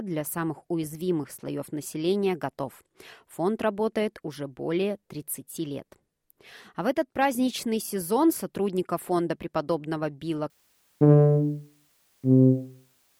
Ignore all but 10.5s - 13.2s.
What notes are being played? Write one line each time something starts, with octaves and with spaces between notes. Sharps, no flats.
D3
C3